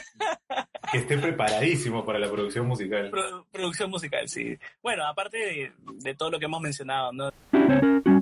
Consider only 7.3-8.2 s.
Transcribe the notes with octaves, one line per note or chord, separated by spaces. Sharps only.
C#4 D4 E4 F#4 G4
C#2 C4 C5 C#5
C#4 A#4
G3 C#4 F#4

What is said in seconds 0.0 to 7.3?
que esté preparadísimo para la producción musical. Pro, producción musical, sí. Bueno, aparte de, de, todo lo que hemos mencionado, ¿no?